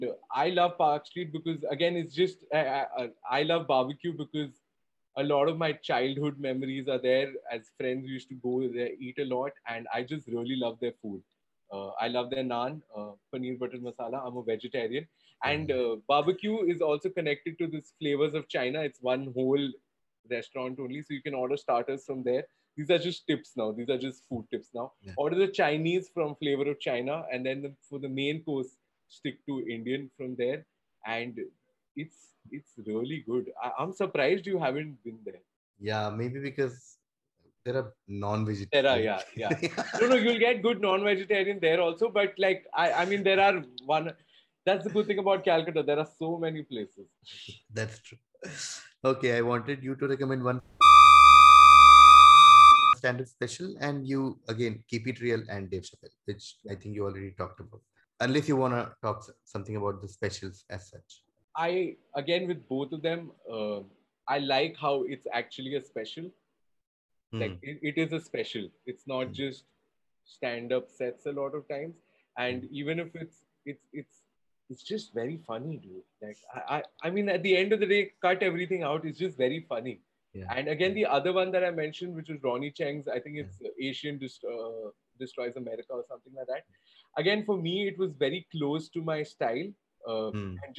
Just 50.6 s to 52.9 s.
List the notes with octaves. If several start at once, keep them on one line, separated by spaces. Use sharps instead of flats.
D6 D#6